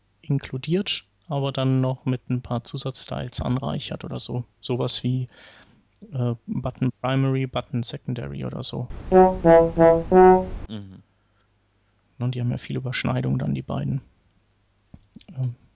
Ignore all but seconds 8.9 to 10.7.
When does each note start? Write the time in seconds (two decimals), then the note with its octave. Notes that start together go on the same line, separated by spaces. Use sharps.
9.12 F#3
9.45 E3
9.79 E3
10.12 F#3